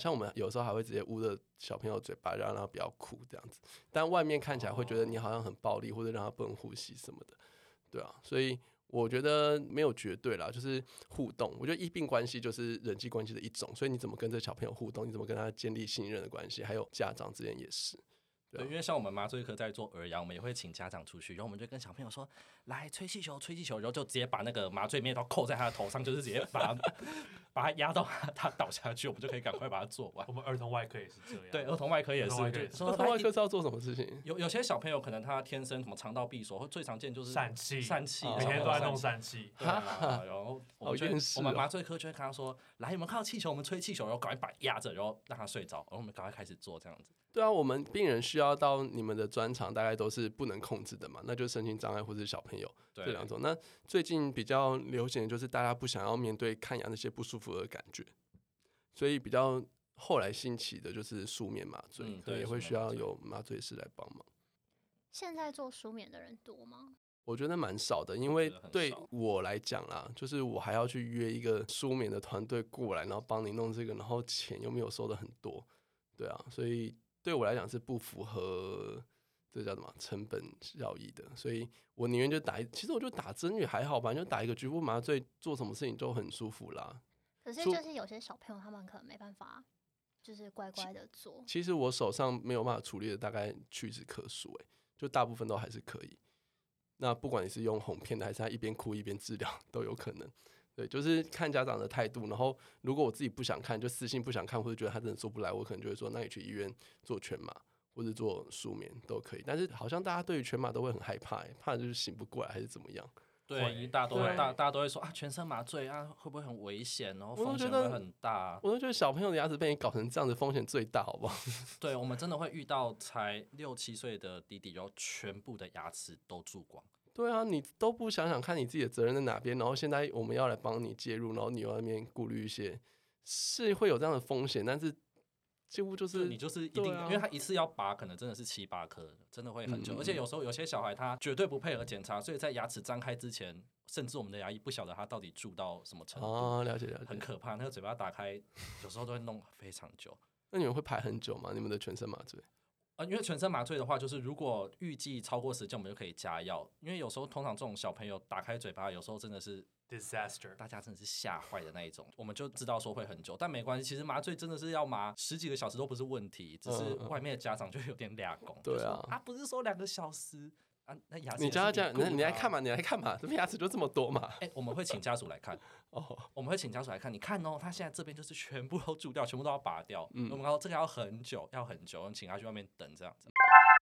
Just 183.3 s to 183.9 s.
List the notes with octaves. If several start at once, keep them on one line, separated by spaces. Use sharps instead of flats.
F#5 G5 A5 C6 E6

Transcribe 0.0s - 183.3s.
像我们有时候还会直接捂着小朋友嘴巴，让他比较哭这样子。但外面看起来会觉得你好像很暴力，或者让他不能呼吸什么的，对啊，所以。我觉得没有绝对啦，就是互动。我觉得医病关系就是人际关系的一种，所以你怎么跟这小朋友互动，你怎么跟他建立信任的关系，还有家长之间也是。对，因为像我们麻醉科在做儿牙，我们也会请家长出去，然后我们就跟小朋友说：“来吹气球，吹气球。”然后就直接把那个麻醉面都扣在他的头上，就是直接把他把他压到他倒下去，我们就可以赶快把它做完。我们儿童外科也是这样。对，儿童外科也是。儿童外科是要做什么事情？有有些小朋友可能他天生什么肠道闭锁，或最常见就是疝气，疝气，每天都在弄疝气。然后我们我们麻醉科就会跟他说：“来，你们看到气球？我们吹气球，然后赶快把压着，然后让他睡着，然后我们赶快开始做这样子。”对啊，我们病人需要到你们的专长，大概都是不能控制的嘛，那就是身心障碍或者是小朋友这两种。那最近比较流行的就是大家不想要面对看牙那些不舒服的感觉，所以比较后来兴起的就是舒眠麻醉，嗯、对，也会需要有麻醉师来帮忙。现在做舒眠的人多吗？我觉得蛮少的，因为对我来讲啦，就是我还要去约一个舒眠的团队过来，然后帮你弄这个，然后钱又没有收的很多，对啊，所以。对我来讲是不符合这叫什么成本效益的，所以我宁愿就打一，其实我就打针也还好吧，就打一个局部麻醉，做什么事情都很舒服啦。可是就是有些小朋友他们可能没办法，就是乖乖的做。其实我手上没有办法处理的大概屈指可数，哎，就大部分都还是可以。那不管你是用哄骗的，还是他一边哭一边治疗， 都有可能。对，就是看家长的态度。然后，如果我自己不想看，就私信不想看，或者觉得他真的做不来，我可能就会说，那你去医院做全麻或者做舒眠都可以。但是，好像大家对于全麻都会很害怕，怕就是醒不过来还是怎么样？对，大家都会大大家都会说啊，全身麻醉啊，会不会很危险？然后风险会很大。我都觉得小朋友的牙齿被你搞成这样子，风险最大，好不好？对，我们真的会遇到才六七岁的弟弟，然后全部的牙齿都蛀光。对啊，你都不想想看你自己的责任在哪边，然后现在我们要来帮你介入，然后你又在那边顾虑一些，是会有这样的风险，但是几乎就是你就是一定，啊、因为他一次要拔，可能真的是七八颗，真的会很久，嗯、而且有时候有些小孩他绝对不配合检查，所以在牙齿张开之前，甚至我们的牙医不晓得他到底蛀到什么程度，哦、了解了解，很可怕，那个嘴巴打开，有时候都会弄非常久。那你们会排很久吗？你们的全身麻醉？啊，因为全身麻醉的话，就是如果预计超过时间，我们就可以加药。因为有时候通常这种小朋友打开嘴巴，有时候真的是 disaster，大家真的是吓坏的那一种，我们就知道说会很久，但没关系。其实麻醉真的是要麻十几个小时都不是问题，只是外面的家长就有点俩工。对啊，他不是说两个小时。啊，那牙齿你叫他讲，那你来看嘛，你来看嘛，这边牙齿就这么多嘛。哎、欸，我们会请家属来看哦，我们会请家属来看。你看哦，他现在这边就是全部都蛀掉，全部都要拔掉。嗯，我们说这个要很久，要很久，你请他去外面等这样子。